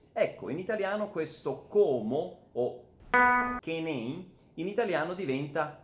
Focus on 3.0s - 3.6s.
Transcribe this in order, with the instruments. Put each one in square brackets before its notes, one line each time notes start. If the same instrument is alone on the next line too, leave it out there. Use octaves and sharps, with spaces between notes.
[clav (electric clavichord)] B3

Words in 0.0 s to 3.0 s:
Ecco, in italiano questo como o